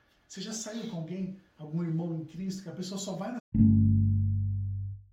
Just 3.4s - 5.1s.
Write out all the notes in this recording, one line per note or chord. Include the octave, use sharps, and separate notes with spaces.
G1 A3 C#4